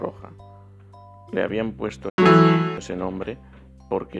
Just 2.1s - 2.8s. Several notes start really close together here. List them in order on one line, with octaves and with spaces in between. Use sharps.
F#3 A3 E3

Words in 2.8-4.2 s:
ese nombre porque